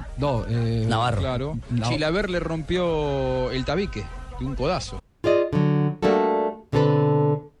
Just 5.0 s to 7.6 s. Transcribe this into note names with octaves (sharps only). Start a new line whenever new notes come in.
F4 G#4 D5 D#5
D3 F#3
G3 A3 A#3 D4 F#4 A4
B2 D3 C4 G#4 A4 B4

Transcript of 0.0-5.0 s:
No, eh, Navarro. Claro. No. Chilaver le rompió el tabique de un codazo.